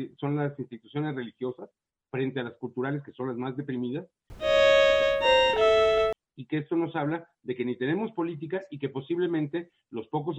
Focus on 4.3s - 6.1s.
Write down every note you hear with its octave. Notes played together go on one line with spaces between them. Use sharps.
C#5 D#5
C5 A#5
A4 E5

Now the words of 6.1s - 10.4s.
y que esto nos habla de que ni tenemos política y que posiblemente los pocos